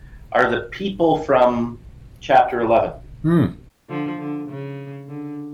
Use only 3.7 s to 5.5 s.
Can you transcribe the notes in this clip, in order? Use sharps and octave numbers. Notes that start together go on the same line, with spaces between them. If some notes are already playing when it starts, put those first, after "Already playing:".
D3 F3
D3
C#3
D3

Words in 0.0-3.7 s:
are the people from chapter 11, Hmm.